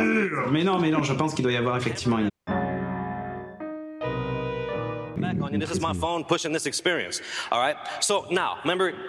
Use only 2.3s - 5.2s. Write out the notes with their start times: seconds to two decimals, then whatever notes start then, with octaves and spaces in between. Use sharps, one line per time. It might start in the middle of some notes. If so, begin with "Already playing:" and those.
2.47 C2 F#2 F#3 G#3 A6
3.60 D#4
4.01 B1 C3 A#4 B4 D#5
4.69 A#2 D#3 D5